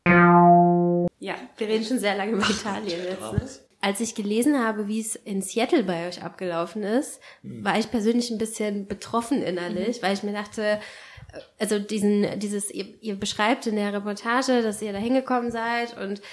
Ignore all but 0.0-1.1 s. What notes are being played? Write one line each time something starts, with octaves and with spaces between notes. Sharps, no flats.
F3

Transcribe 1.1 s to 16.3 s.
Ja. Wir reden schon sehr lange über Italien jetzt, ne? Als ich gelesen habe, wie es in Seattle bei euch abgelaufen ist, mhm. war ich persönlich ein bisschen betroffen innerlich, mhm. weil ich mir dachte, also diesen, dieses, ihr, ihr beschreibt in der Reportage, dass ihr da hingekommen seid und